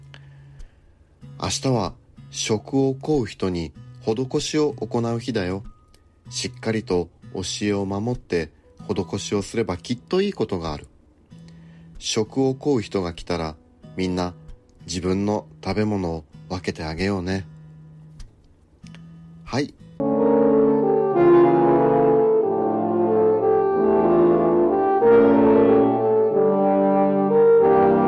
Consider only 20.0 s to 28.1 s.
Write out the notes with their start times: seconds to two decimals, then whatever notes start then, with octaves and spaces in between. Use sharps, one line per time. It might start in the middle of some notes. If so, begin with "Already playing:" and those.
Already playing: D3 A3 C#4
20.17 A#4
20.49 A4
20.82 G4
21.14 C#3 E3 A#3 F4
21.46 F4
21.79 A4
22.43 A2 F3 A3 D4 G4
22.76 F4
23.08 A4
23.41 G4
23.73 E2 E3 A3 D4
24.05 F4
24.38 F4
24.70 G4
25.02 A#2 A3 C#4 A#4
25.34 A4
25.66 G4
25.99 A4
26.31 D3 G3 D4 G4
26.95 G4
27.28 A#4
27.60 G2 E3 G3 A#3 D4 G4